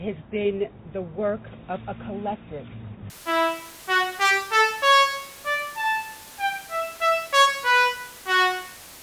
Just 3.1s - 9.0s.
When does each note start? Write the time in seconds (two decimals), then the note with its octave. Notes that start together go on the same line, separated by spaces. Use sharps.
3.27 E4
3.89 F#4
4.20 G4
4.51 A4
4.83 C#5
5.45 D5
5.76 A5
6.39 G5
6.71 E5
7.01 E5
7.33 C#5
7.65 B4
8.27 F#4